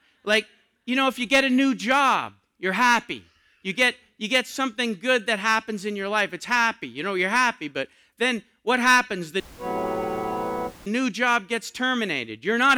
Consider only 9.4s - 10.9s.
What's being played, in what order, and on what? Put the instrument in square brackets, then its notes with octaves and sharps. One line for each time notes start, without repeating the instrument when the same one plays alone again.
[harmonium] A2 C3 F#3 B3 B4 C#5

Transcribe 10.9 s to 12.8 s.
new job gets terminated. You're not